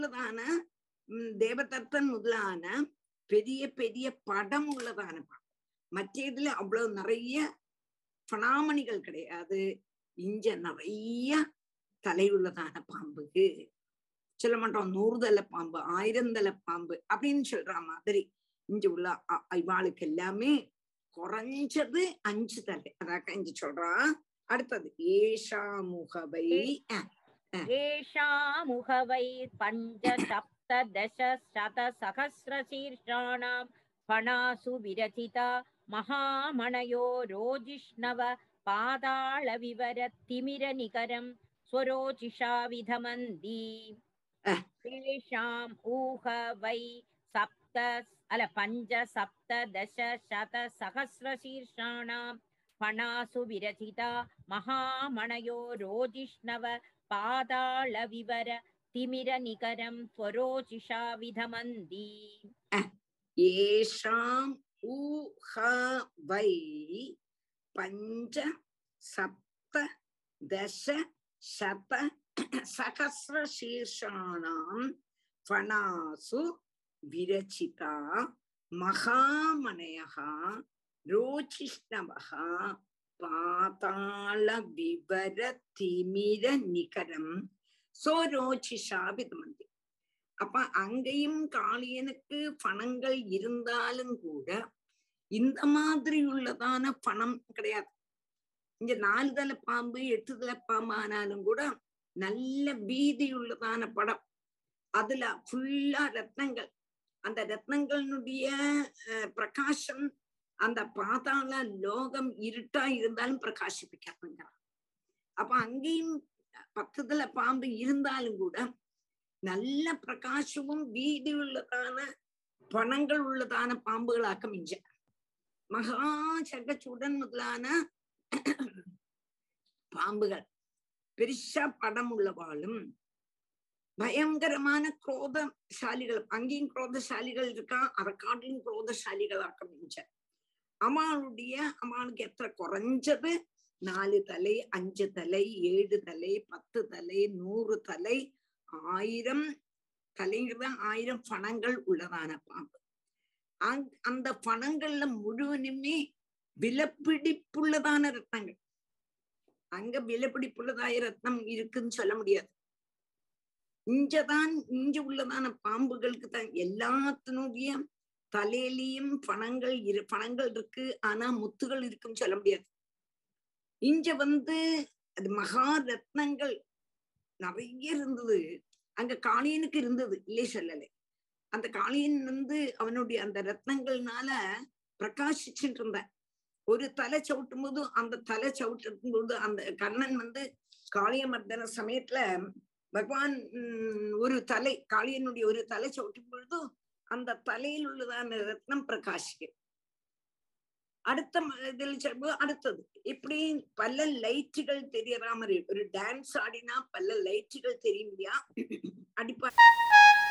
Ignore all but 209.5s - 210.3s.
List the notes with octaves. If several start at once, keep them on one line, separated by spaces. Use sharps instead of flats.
A#5
G#5